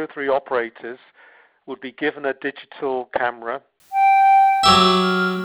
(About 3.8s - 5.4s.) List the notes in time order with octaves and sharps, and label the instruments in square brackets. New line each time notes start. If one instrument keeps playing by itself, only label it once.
[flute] G5
[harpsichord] F#3 G4 E5
[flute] F6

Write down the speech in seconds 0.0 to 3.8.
or three operators would be given a digital camera